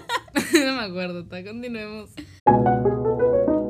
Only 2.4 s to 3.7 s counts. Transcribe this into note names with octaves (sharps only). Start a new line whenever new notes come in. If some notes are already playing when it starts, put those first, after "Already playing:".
C#2 B2 G#3 B3 G#5
F#5
G#4
A4
B4
C#5
D#4